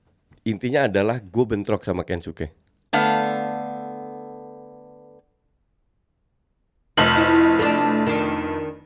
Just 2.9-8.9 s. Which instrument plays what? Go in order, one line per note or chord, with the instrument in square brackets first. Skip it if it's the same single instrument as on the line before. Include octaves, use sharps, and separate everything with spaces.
[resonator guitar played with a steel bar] D3 A3 B3 F5 A5
[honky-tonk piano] F1 F2 F#7 [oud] D#3
[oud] E4
A3 D4
D#3 D4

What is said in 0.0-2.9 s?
Intinya adalah gue bentrok sama Kensuke,